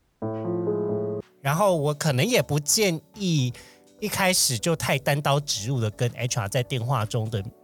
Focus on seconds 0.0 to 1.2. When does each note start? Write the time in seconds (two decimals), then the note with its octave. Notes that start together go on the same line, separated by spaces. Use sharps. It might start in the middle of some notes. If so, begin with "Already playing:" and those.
0.22 A2
0.44 F3
0.67 G#3
0.89 A2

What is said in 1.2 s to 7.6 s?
然后我可能也不建议 一开始就太单刀直入的跟 HR 在电话中的